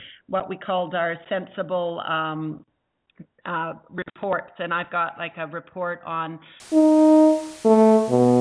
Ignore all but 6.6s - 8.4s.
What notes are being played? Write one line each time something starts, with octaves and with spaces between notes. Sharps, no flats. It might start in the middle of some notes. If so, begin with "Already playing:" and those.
D#4
A3
B2